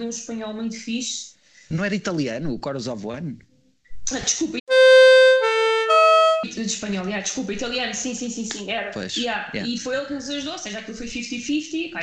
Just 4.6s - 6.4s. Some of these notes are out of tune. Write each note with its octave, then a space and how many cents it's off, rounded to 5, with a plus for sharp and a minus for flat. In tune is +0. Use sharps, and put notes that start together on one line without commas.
C5 -15
A4 +25
E5 -40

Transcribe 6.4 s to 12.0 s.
de espanhol, yeah, desculpa, italiano, sim, sim, sim, sim, era. Pois, yeah. Yeah. E foi ele que nos ajudou, ou seja, aquilo foi 50-50.